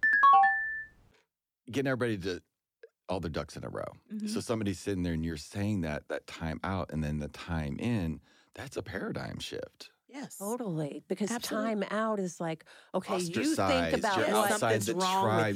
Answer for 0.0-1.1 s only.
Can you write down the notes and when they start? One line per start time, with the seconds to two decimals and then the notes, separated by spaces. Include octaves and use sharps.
0.03 A6
0.13 G#6
0.23 C#6
0.33 G5
0.43 A6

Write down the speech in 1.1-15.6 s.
getting everybody to all their ducks in a row. Mhm. So somebody's sitting there and you're saying that that time out and then the time in. That's a paradigm shift. Yes. Totally. Because Absolutely. time out is like, okay, you think about You're Yeah, what outside something's the wrong with tribe.